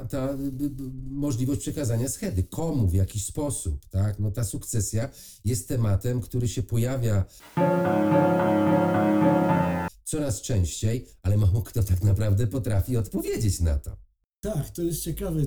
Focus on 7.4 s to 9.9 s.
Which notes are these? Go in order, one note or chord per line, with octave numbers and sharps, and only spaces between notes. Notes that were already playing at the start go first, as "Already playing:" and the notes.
F3 C#4
G#2
F3 C#4
G#2
F3 C#4
G#2
F3 C#4
F2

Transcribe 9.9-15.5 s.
coraz częściej, ale mało kto tak naprawdę potrafi odpowiedzieć na to. Tak, to jest ciekawy